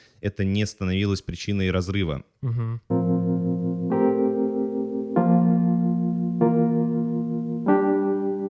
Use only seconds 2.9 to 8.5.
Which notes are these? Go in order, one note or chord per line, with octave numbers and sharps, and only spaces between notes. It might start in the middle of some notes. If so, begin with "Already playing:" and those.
Already playing: A2 F3 C4 F4 A#4
A3 C4 G4 A#4
F3 A#3 F4
E3 A#3 F4 A#4
G3 D4 G4